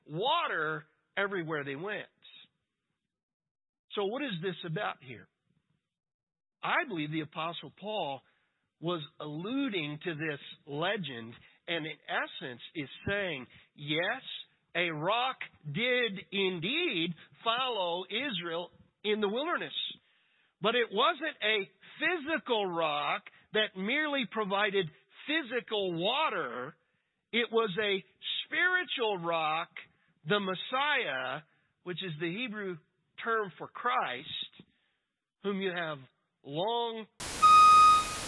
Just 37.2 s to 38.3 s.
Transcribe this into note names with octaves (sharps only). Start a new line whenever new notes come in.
D#6